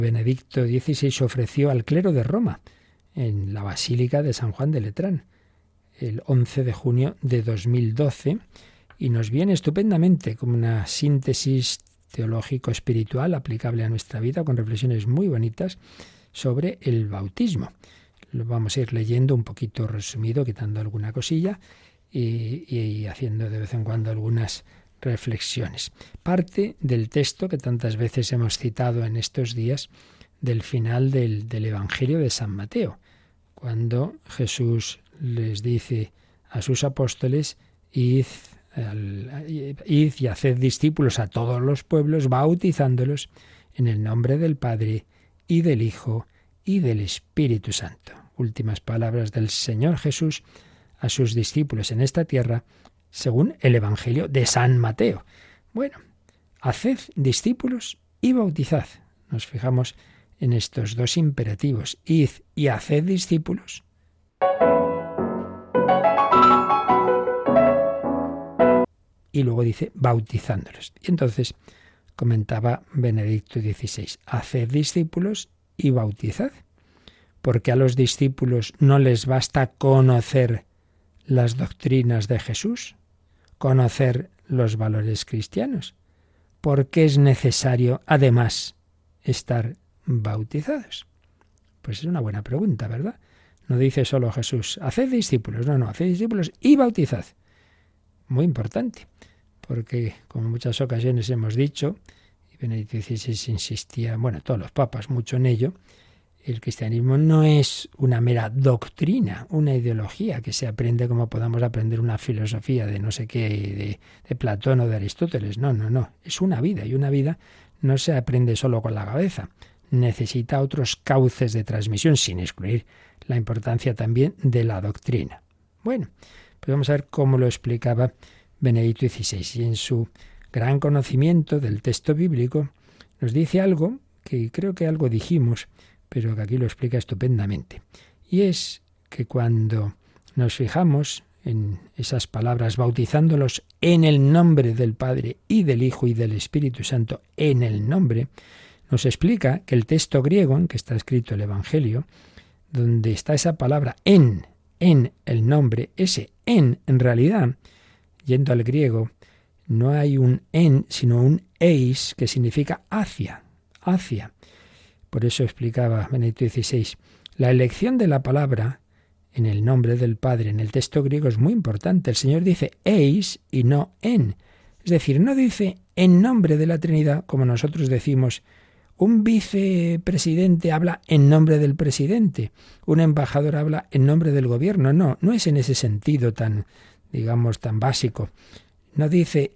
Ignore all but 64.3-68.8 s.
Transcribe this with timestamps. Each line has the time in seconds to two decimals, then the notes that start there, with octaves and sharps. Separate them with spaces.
64.42 C#5 F#5
64.61 F#1 E2 E3 C#4 B4 E5
65.18 F#1 F#2 F#3
65.74 F#1 F#2 C#3 F#3 B4
65.88 C#5 F#5
66.04 E5 G#5
66.17 G#5 C#6
66.31 E2 B2 F#3 B3 B5 E6
66.42 E6
66.50 G#5 C#6
66.69 G#5 C#6
66.88 B1 B2 B3 F#5 B5
67.08 B4
67.27 B4
67.46 E2 C#3 G#3 B3 C#5
67.56 E5
67.67 C#5
68.03 E2 E3 C#4
68.59 B1 B2 B3 B4 E5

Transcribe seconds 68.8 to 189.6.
y luego dice bautizándolos. Y entonces comentaba Benedicto XVI, haced discípulos y bautizad, porque a los discípulos no les basta conocer las doctrinas de Jesús, conocer los valores cristianos. ¿Por qué es necesario, además, estar bautizados? Pues es una buena pregunta, ¿verdad? No dice solo Jesús, haced discípulos, no, no, haced discípulos y bautizad. Muy importante, porque como en muchas ocasiones hemos dicho, y Benedicto XVI insistía, bueno, todos los papas mucho en ello, el cristianismo no es una mera doctrina, una ideología que se aprende como podamos aprender una filosofía de no sé qué, de, Platón o de Aristóteles. No, no, no. Es una vida y una vida no se aprende solo con la cabeza. Necesita otros cauces de transmisión, sin excluir la importancia también de la doctrina. Bueno, pues vamos a ver cómo lo explicaba Benedicto XVI. Y en su gran conocimiento del texto bíblico nos dice algo que creo que algo dijimos pero que aquí lo explica estupendamente. Y es que cuando nos fijamos en esas palabras, bautizándolos en el nombre del Padre y del Hijo y del Espíritu Santo, en el nombre, nos explica que el texto griego en que está escrito el Evangelio, donde está esa palabra en, en el nombre, ese en, en realidad, yendo al griego, no hay un en, sino un eis, que significa hacia, hacia. Por eso explicaba Benedicto XVI, la elección de la palabra en el nombre del Padre en el texto griego es muy importante. El Señor dice eis y no en. Es decir, no dice en nombre de la Trinidad, como nosotros decimos, un vicepresidente habla en nombre del presidente, un embajador habla en nombre del gobierno. No, no es en ese sentido tan, digamos, tan básico. No dice